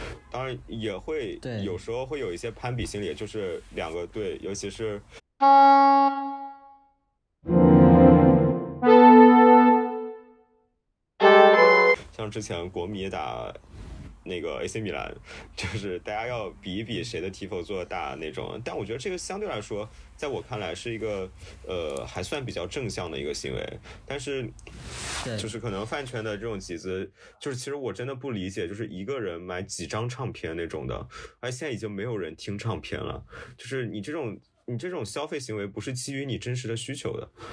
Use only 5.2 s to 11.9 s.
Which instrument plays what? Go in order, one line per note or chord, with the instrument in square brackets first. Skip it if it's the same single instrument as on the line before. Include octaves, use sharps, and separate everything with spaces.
[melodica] C#4
[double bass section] E2 D3 E3 F3 A#3 C4
[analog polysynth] B3 A4
[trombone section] G3 G#3 G4 [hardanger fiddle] A4
[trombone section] F#3 G#4 B4 [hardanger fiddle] C6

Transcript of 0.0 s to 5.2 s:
当然也会有时候会有一些攀比心理，就是两个队，尤其是